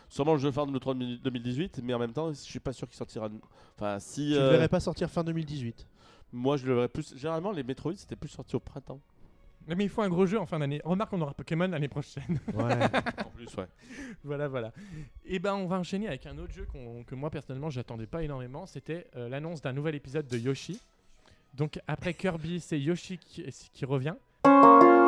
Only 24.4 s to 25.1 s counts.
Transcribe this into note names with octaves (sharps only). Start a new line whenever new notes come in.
C#4 C5
A#3
F4